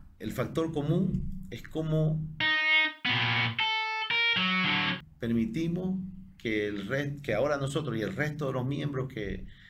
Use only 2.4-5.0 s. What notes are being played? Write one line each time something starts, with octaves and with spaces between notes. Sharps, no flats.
D#4
A#2 B3
A4
A#4
F#3
D3 F#3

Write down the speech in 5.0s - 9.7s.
permitimos que, el que ahora nosotros y el resto de los miembros que,